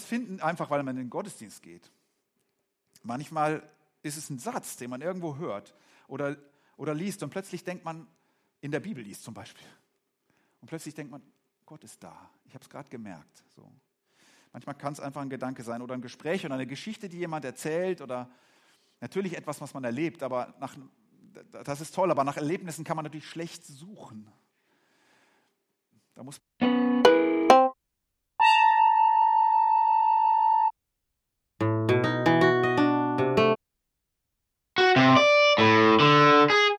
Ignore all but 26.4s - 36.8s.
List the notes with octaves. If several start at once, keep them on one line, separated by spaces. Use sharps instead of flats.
B3 C#4 B4
E4 G#4 A#4 B4
C4
A5 A#5
A2
B2
D#4
E3
F#4
D#5
D4
C3
A3
F#4
C3
D5
A2
D3
G#4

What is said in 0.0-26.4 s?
finden, einfach weil man in den Gottesdienst geht. Manchmal ist es ein Satz, den man irgendwo hört oder, oder liest und plötzlich denkt man, in der Bibel liest zum Beispiel. Und plötzlich denkt man, Gott ist da. Ich habe es gerade gemerkt. So. Manchmal kann es einfach ein Gedanke sein oder ein Gespräch oder eine Geschichte, die jemand erzählt oder natürlich etwas, was man erlebt. Aber nach, das ist toll, aber nach Erlebnissen kann man natürlich schlecht suchen. Da muss